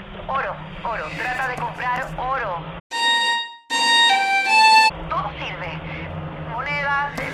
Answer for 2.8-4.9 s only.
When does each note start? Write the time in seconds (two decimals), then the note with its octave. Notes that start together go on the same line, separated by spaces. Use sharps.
2.93 A#5
3.71 A#5
4.10 G5
4.49 A5